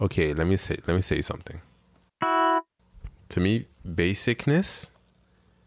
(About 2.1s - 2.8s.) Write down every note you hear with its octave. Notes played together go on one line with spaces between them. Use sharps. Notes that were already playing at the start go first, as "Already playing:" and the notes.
E4 F#4